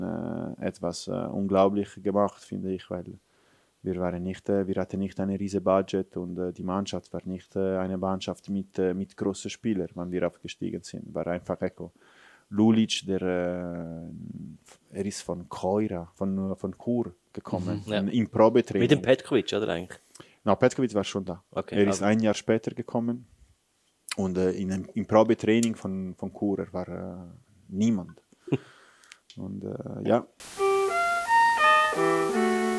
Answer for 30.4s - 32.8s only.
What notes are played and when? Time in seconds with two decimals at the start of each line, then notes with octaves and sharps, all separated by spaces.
30.58 G4
30.91 F5
31.28 A#5
31.60 D#5 A5
31.95 E3 G4
32.33 A3 F#4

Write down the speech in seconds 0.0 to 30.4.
äh, etwas äh, unglaublich gemacht, finde ich, weil wir, waren nicht, äh, wir hatten nicht ein riesiges Budget und äh, die Mannschaft war nicht äh, eine Mannschaft mit, äh, mit großen Spielern, wenn wir aufgestiegen sind. War einfach Echo. Lulic, der er ist von Koira, von, von Chur gekommen, ja. im Probetraining. Mit dem Petkovic, oder eigentlich? Na, Petkovic war schon da. Okay, er ist aber- ein Jahr später gekommen und äh, in, einem- im Probetraining von, von Chur er war äh, niemand. und äh, ja,